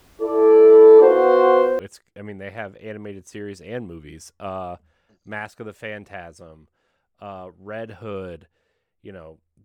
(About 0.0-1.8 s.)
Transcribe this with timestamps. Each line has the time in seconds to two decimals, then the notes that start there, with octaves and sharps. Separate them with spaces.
0.21 E4 A4 D5
1.01 B3 F4 F#4 B4 C5